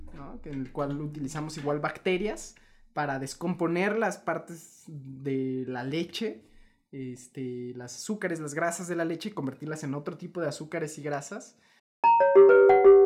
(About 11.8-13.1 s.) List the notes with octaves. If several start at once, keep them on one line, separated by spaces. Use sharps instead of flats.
A#5
C#5
G4
B4
F#5
G4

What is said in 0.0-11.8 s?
en el cual utilizamos igual bacterias para descomponer las partes de la leche, este, las azúcares, las grasas de la leche y convertirlas en otro tipo de azúcares y grasas